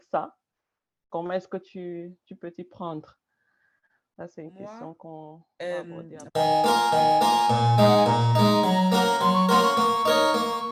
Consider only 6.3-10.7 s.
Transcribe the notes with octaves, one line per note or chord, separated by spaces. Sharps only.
D#3 G#5
A#3 F4 A#4
D#3
A#3 F4 A#4
A#2
G#3 D#4
F#5
G#5
A#2 A#5
G#3 D#4
F#3
A#3 C#4 F#4 A#4
F#3 C6
C#6
A#3 C#4 F#4 A#4 C6
C#6
A#3
D#4 A#4 C#5
A#3